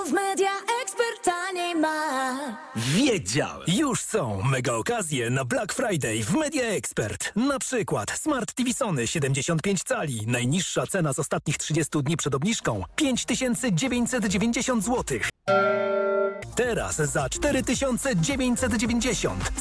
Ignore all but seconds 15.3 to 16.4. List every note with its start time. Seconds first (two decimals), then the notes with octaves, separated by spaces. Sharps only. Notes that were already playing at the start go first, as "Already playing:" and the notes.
15.48 G3 A3 F#5
15.63 D#5